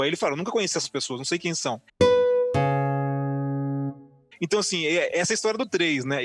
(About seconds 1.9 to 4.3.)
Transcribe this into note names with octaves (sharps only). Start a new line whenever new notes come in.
B4
C#3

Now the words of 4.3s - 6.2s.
Então, assim, é essa é a história do 3, né?